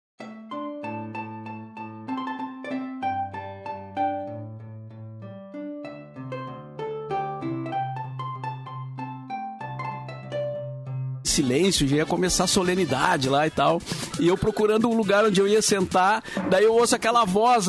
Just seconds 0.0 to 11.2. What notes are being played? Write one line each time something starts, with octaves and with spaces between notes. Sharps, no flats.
A3 E5
D4 C6
A2 A5
A2 A5
A3 A5
A2 A5
C4 A5
C6
A5
C4 A5
D5
C4 E5
G2 G5
G3 A5
G2 A5
D4 G5
A2
A2
A2
G3
D4
D2 E5
C3
C5
D2
D2 A4
D2 G4
C3 E4
E5
C3 G5
A5
C3
C6
C3
A5
C3 C6
C4 A5
A3 G5
C2 A5
C6
A5
C2
E5
C2
D5
C3
C3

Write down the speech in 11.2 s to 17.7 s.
silêncio, já ia começar a solenidade lá e tal. E eu procurando um lugar onde eu ia sentar, daí eu ouço aquela voz